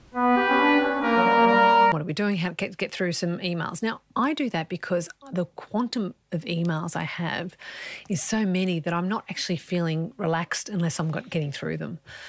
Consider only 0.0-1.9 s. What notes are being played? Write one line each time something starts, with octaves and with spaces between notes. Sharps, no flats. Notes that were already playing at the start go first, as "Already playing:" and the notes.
B3 B4
G4
C#4
D4
C#4
A#3 A#4
F#3
G3
A#3
G3 A#4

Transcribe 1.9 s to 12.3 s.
What are we doing? How to get, get through some emails. Now, I do that because the quantum of emails I have is so many that I'm not actually feeling relaxed unless I'm getting through them.